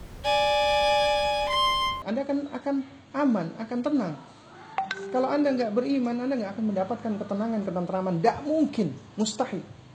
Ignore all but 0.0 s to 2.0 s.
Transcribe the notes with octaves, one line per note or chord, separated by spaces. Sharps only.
D5 G#5
C6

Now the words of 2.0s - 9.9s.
Anda akan akan aman, akan tenang. Kalau Anda nggak beriman, Anda nggak akan mendapatkan ketenangan, ketentraman. Tidak mungkin, mustahil,